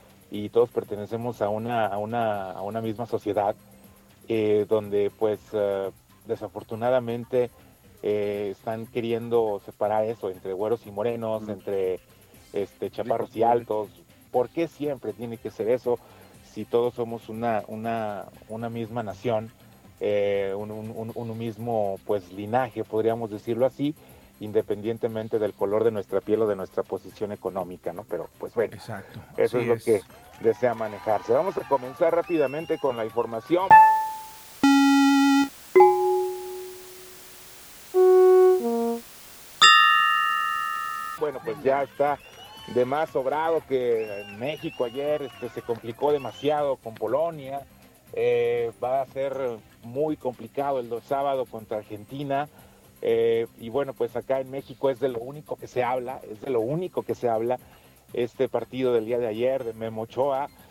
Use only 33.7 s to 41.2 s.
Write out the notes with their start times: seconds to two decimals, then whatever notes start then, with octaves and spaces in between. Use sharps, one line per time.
33.71 A5
34.64 C#4
35.76 F#4 G#5
37.96 F#4
38.62 A#3
39.62 D#6 E6 A6 A#6 F7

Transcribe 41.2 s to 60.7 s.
Bueno, pues ya está de más sobrado que México ayer este, se complicó demasiado con Polonia. Eh, va a ser muy complicado el do- sábado contra Argentina. Eh, y bueno, pues acá en México es de lo único que se habla, es de lo único que se habla este partido del día de ayer de Memo Ochoa,